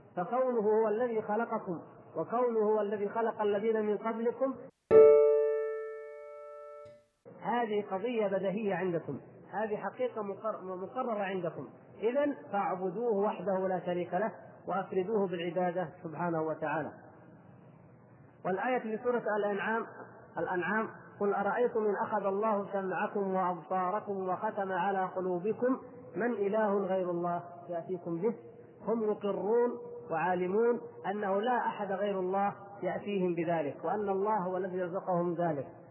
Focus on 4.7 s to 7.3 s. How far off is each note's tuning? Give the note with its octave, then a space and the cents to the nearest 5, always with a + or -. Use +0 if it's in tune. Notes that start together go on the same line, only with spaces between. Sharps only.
A4 +0 D5 +0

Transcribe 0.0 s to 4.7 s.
فكونه هو الذي خلقكم وكونه هو الذي خلق الذين من قبلكم